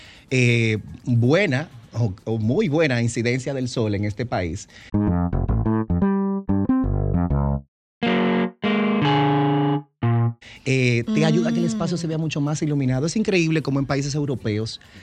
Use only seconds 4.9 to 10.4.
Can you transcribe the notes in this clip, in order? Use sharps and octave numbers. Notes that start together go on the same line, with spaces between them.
G#2
F2
F1
A1
A2
F2
G3
G2
C4
G1
F2
C#2
F#3 A#3
G#3 A#3
D3 G#4
A#2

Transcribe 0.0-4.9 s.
eh, buena o, o muy buena incidencia del sol en este país,